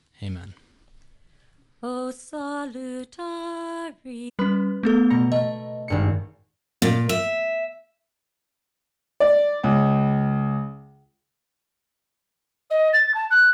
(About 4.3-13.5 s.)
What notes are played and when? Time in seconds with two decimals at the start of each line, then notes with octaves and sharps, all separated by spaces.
4.39 G3 C#4 B4
4.83 A3 B3 A4
5.10 B2 A#5 C#7
5.32 A3 D#5
5.88 G#1 G2 C#7
6.82 A#2
7.09 E5
9.20 D5
9.64 C#2
12.70 D#5
12.93 A6
13.14 A5
13.30 F#6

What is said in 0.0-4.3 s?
Amen. O salutaris